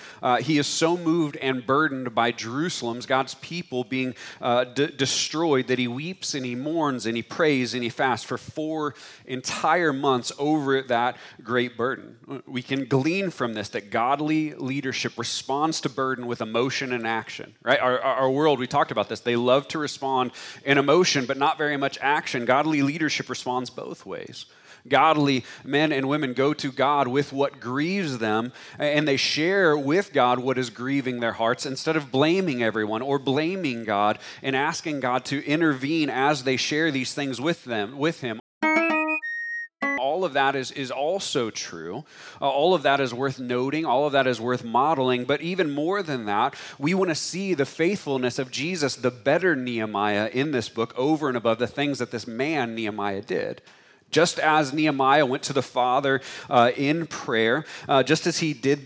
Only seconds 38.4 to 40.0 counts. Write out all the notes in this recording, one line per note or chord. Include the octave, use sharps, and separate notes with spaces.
D#4 C#7
E4
E7
D#4 D#7
D#7
A#6
C#4 B6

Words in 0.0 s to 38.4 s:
uh, he is so moved and burdened by Jerusalem's, God's people, being uh, d- destroyed that he weeps and he mourns and he prays and he fasts for four entire months over that great burden. We can glean from this that godly leadership responds to burden with emotion and action, right? Our, our world, we talked about this, they love to respond in emotion, but not very much action. Godly leadership responds both ways godly men and women go to God with what grieves them, and they share with God what is grieving their hearts instead of blaming everyone or blaming God and asking God to intervene as they share these things with them, with Him.